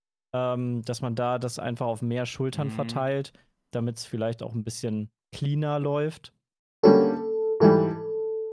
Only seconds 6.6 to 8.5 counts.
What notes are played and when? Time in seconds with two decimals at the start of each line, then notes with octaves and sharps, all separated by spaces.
6.83 D3 G3 A#3 C#4 F#4 A4
7.60 G#2 E3 G3 A4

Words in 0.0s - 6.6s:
ähm, dass man da das einfach auf mehr Schultern Mhm. verteilt, damit es vielleicht auch ein bisschen cleaner läuft.